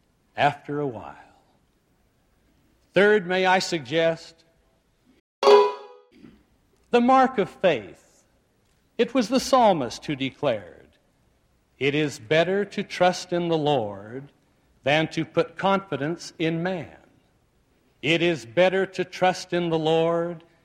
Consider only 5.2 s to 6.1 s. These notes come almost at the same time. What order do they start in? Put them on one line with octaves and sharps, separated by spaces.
C#5 G#4 B4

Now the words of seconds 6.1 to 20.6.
the mark of faith. It was the psalmist who declared, It is better to trust in the Lord than to put confidence in man. It is better to trust in the Lord